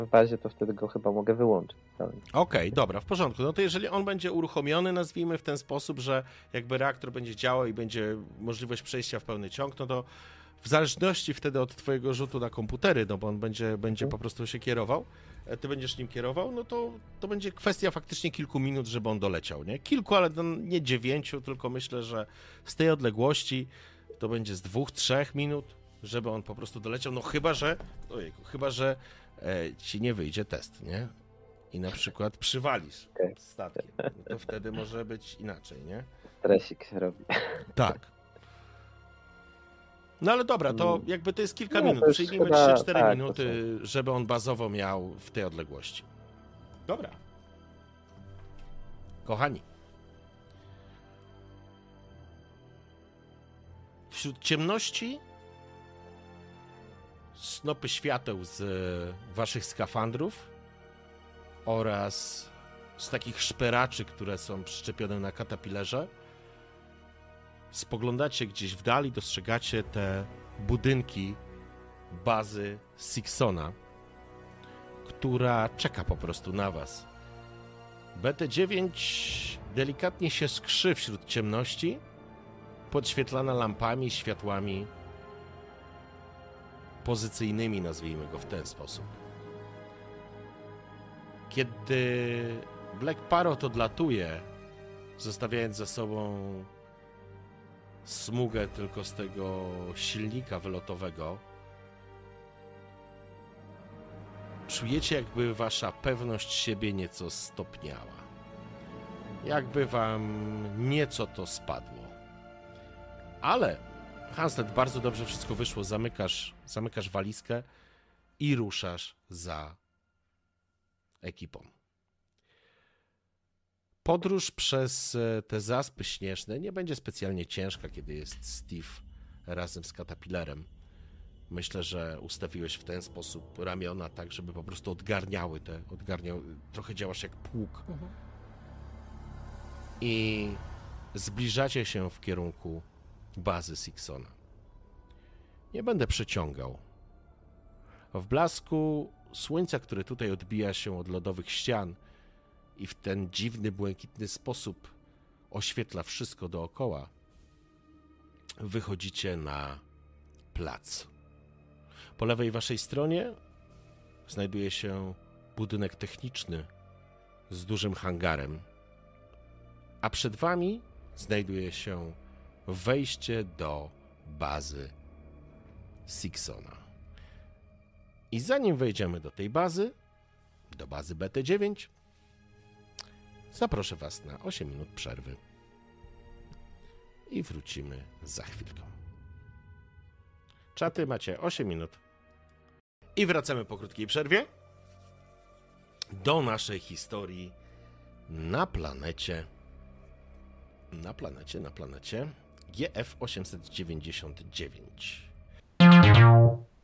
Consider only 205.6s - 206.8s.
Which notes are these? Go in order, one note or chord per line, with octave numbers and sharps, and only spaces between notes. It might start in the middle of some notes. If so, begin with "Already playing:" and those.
F3
F3
G#2
A#2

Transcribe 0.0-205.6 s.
w bazie, to wtedy go chyba mogę wyłączyć. Okej, dobra, w porządku. No to jeżeli on będzie uruchomiony, nazwijmy w ten sposób, że jakby reaktor będzie działał i będzie możliwość przejścia w pełny ciąg, no to w zależności wtedy od twojego rzutu na komputery, no bo on będzie, będzie po prostu się kierował, e, ty będziesz nim kierował, no to, to będzie kwestia faktycznie kilku minut, żeby on doleciał, nie? Kilku, ale nie dziewięciu, tylko myślę, że z tej odległości to będzie z dwóch, trzech minut, żeby on po prostu doleciał, no chyba, że, ojejku, chyba, że e, ci nie wyjdzie test, nie? I na przykład przywalisz Okej. statkiem, no to wtedy może być inaczej, nie? Stresik się robi. Tak. No ale dobra, to Mm. jakby to jest kilka No, minut. Przyjmijmy chyba- 3-4 tak, minuty, żeby on bazowo miał w tej odległości. Dobra. Kochani. Wśród ciemności snopy świateł z e, waszych skafandrów oraz z takich szperaczy, które są przyczepione na katapilerze, spoglądacie gdzieś w dali, dostrzegacie te budynki bazy Sixona, która czeka po prostu na was. BT-9 delikatnie się skrzy wśród ciemności, podświetlana lampami, światłami pozycyjnymi, nazwijmy go w ten sposób. Kiedy Black Parrot odlatuje, zostawiając za sobą smugę tylko z tego silnika wylotowego, czujecie, jakby wasza pewność siebie nieco stopniała. Jakby wam nieco to spadło. Ale Hanslet, bardzo dobrze wszystko wyszło. Zamykasz, zamykasz walizkę i ruszasz za ekipą. Podróż przez e, te zaspy śnieżne nie będzie specjalnie ciężka, kiedy jest Steve razem z Caterpillarem. Myślę, że ustawiłeś w ten sposób ramiona tak, żeby po prostu odgarniały te, odgarniał, trochę działasz jak pług. I zbliżacie się w kierunku bazy Sixona. Nie będę przeciągał. W blasku słońca, które tutaj odbija się od lodowych ścian i w ten dziwny, błękitny sposób oświetla wszystko dookoła, wychodzicie na plac. Po lewej waszej stronie znajduje się budynek techniczny z dużym hangarem, a przed wami znajduje się wejście do bazy Sixona. I zanim wejdziemy do tej bazy, do bazy BT9, zaproszę Was na 8 minut przerwy i wrócimy za chwilkę. Czaty macie 8 minut. I wracamy po krótkiej przerwie do naszej historii na planecie. Na planecie, na planecie GF 899.